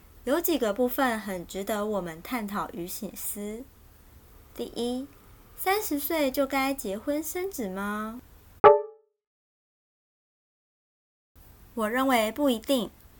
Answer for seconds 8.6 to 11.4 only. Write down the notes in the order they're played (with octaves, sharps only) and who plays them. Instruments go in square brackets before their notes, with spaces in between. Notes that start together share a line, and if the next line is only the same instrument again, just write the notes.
[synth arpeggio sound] G#4 A4 D5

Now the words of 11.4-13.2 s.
我认为不一定，